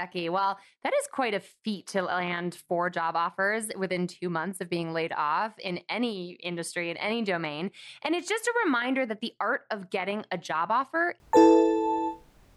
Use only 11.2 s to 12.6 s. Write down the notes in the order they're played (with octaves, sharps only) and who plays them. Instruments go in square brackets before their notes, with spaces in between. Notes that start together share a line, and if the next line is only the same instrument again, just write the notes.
[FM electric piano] E4 A4 B4 A5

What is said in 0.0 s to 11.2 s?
Becky. Well, that is quite a feat to land four job offers within two months of being laid off in any industry, in any domain. And it's just a reminder that the art of getting a job offer